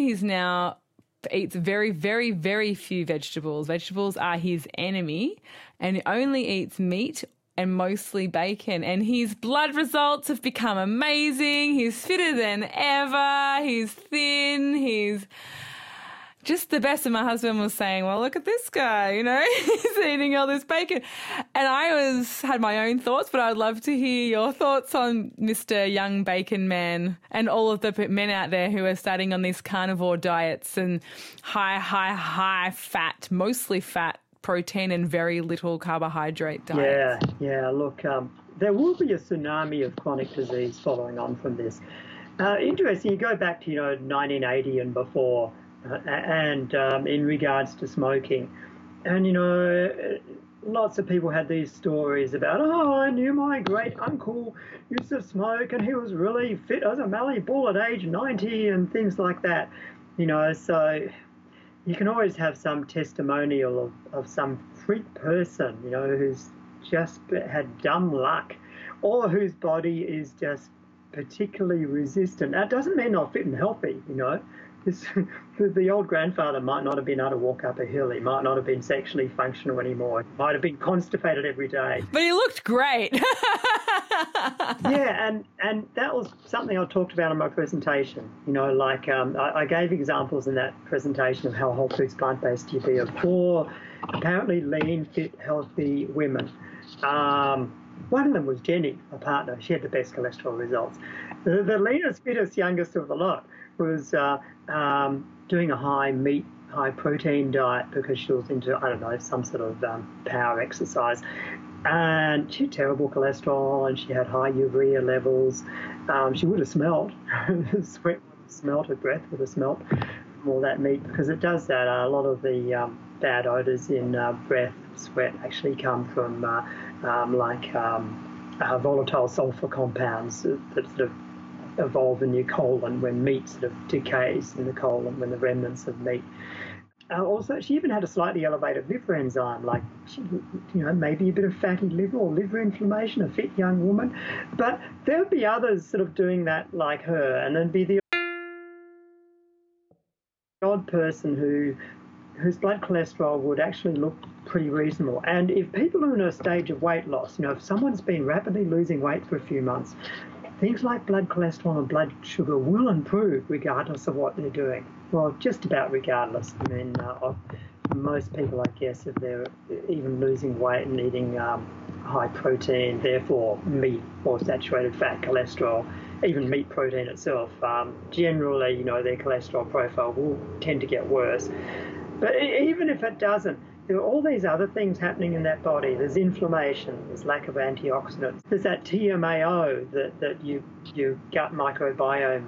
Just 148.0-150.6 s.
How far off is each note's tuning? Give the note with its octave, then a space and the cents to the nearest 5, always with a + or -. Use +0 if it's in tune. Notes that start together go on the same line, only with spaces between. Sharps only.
F4 -15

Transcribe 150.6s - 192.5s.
odd person who whose blood cholesterol would actually look pretty reasonable. And if people are in a stage of weight loss, you know, if someone's been rapidly losing weight for a few months, things like blood cholesterol and blood sugar will improve regardless of what they're doing. Well, just about regardless. I mean, uh, most people, I guess, if they're even losing weight and eating um, high protein, therefore meat or saturated fat, cholesterol, even meat protein itself, um, generally, you know, their cholesterol profile will tend to get worse. But even if it doesn't, there are all these other things happening in that body. There's inflammation, there's lack of antioxidants, there's that TMAO that, that you, your gut microbiome